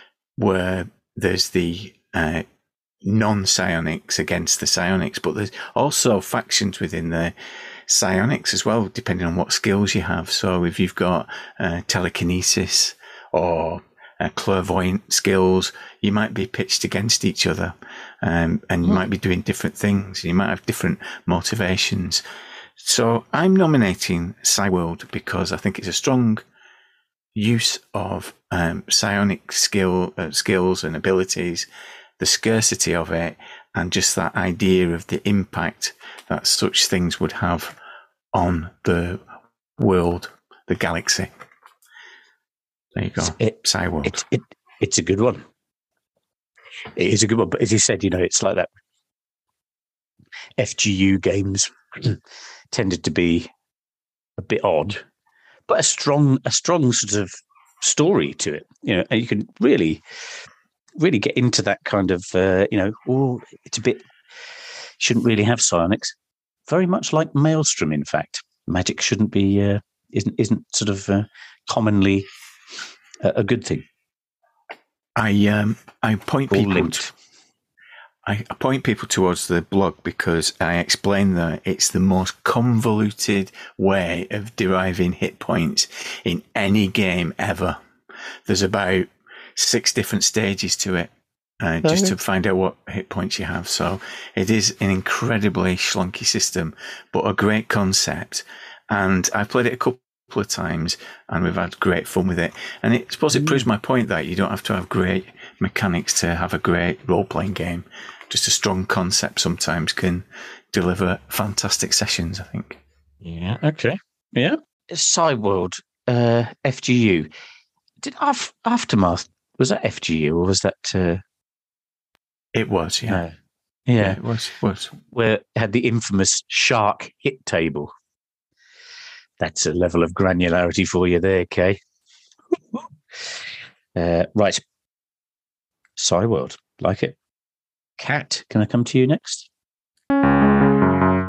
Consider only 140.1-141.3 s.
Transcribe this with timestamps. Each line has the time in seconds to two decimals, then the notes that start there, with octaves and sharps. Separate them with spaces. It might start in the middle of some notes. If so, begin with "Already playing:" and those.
Already playing: C#4
140.23 C#2
140.41 G#3
140.61 C#3
140.82 F#2
141.01 F#2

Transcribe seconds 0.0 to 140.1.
where there's the uh, non psionics against the psionics, but there's also factions within the psionics as well, depending on what skills you have. So if you've got uh, telekinesis, or uh, clairvoyant skills, you might be pitched against each other, um, and you mm. might be doing different things. You might have different motivations. So I'm nominating Psi World because I think it's a strong use of um, psionic skill uh, skills and abilities, the scarcity of it, and just that idea of the impact that such things would have on the world, the galaxy. There you go. It, Psi World. It, it, it's a good one. It is a good one. But as you said, you know, it's like that FGU games tended to be a bit odd, but a strong, a strong sort of story to it. You know, and you can really, really get into that kind of, uh, you know, oh, it's a bit shouldn't really have psionics. Very much like Maelstrom, in fact, magic shouldn't be uh, isn't isn't sort of uh, commonly a good thing. I um, I point All people. To, I point people towards the blog because I explain that it's the most convoluted way of deriving hit points in any game ever. There's about six different stages to it. Uh, just to find out what hit points you have. So it is an incredibly schlunky system, but a great concept. And I've played it a couple couple of times and we've had great fun with it. And it, I suppose it proves mm. my point that you don't have to have great mechanics to have a great role playing game. Just a strong concept sometimes can deliver fantastic sessions, I think. Yeah. Okay. Yeah. Psi World, uh, FGU. Did Af- Aftermath, was that FGU or was that. Uh... It was, yeah. No. Yeah. yeah. it was. Was. Where it had the infamous shark hit table that's a level of granularity for you there, Kay. uh, right. World, like it. Cat, can I come to you next?